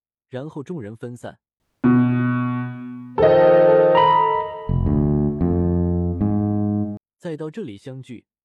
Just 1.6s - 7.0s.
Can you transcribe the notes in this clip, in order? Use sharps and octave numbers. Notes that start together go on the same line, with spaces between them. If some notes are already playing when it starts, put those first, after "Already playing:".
B2
D#3 F3 A4 D#5
A#5 B5
F1
D2
F2
G#2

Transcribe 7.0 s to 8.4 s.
再到这里相聚，